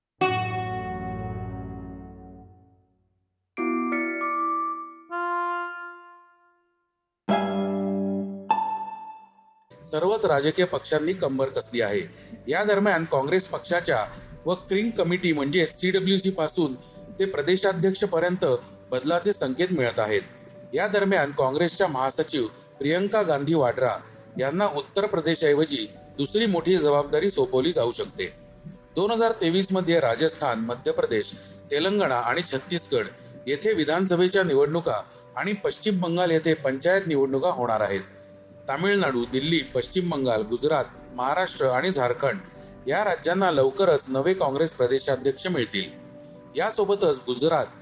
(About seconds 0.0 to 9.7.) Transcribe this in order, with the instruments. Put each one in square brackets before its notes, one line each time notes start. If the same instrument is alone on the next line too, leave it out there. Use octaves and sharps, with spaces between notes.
[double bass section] A1 F#2 [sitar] F#4
[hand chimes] B3 E4 F#4 D6 C7 D7
E4 D5 F6 A6 B6 C#7
D6
[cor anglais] F4
[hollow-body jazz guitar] G2 G3 E5 F5 G#5
A5